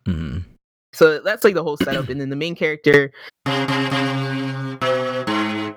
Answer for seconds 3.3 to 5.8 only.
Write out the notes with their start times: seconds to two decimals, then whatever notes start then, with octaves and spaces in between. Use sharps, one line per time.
3.46 C3
3.68 C3
3.91 C3
4.81 B2
5.27 G#2